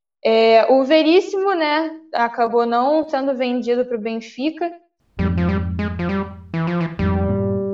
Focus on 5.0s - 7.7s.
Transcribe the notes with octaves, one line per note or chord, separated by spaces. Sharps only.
F2 G#2 G3
F3
G3
G#3
F3
G3
E3
F3
E3
F2 G#2 G3
G2 A#2